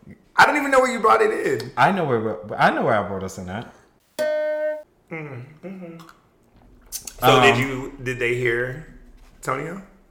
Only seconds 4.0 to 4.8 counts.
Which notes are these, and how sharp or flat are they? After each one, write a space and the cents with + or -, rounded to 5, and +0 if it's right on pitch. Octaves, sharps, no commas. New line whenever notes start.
D#4 -35